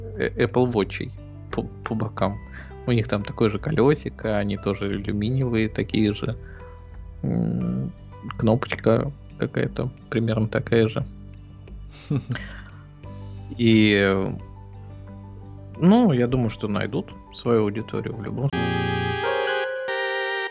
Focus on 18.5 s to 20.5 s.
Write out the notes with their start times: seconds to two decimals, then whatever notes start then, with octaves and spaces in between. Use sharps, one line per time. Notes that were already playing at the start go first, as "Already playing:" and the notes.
18.53 F2 A#2 G4 G#4
19.24 A#4 C5 C#5
19.45 C5 F#6 G#6
19.88 G4 A#4